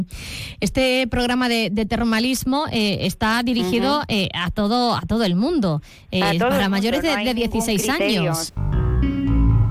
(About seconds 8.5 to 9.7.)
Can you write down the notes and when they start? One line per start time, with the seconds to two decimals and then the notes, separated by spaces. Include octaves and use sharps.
8.57 G1
8.72 B1
9.03 C#4
9.27 A1
9.50 F#1